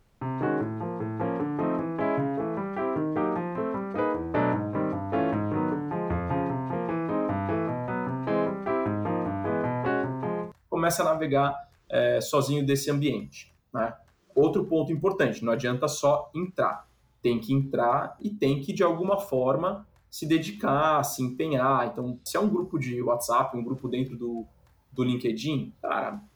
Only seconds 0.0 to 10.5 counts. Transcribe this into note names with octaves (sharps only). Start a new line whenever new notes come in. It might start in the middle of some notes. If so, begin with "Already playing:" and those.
C3
D#3 G#3 C#4 F#4
A2
F3 A#3
A2
F3 A#3 C#4
D3
F3 A3 C4 D#4
E3
G#3 C#4 E4
C#3
E3 A3
G3
C4 E4 G4
D#3
F#3 A#3 D#4 G4
F3
A3 C4
G3
A#3 D#4 G#4 B4
E2
B2 F#3 A3 D4
G#2
D#3 G3 C4
G2
E3 A3 C#4 F4
G#2
D#3 F#3 B3
D3
F3 G#3
F2
C#3 F3
C3
F3 A#3
E3
G#3 C4 D#4
G2
E3 A3
B2
F#3 B3
C3
E3 G#3 C4
G3
C4 E4 G4
G#2
F3 A#3 D#4
G2
E3 G#3 B3
B2
G#3 C#4 F#4
C3
F3 G#3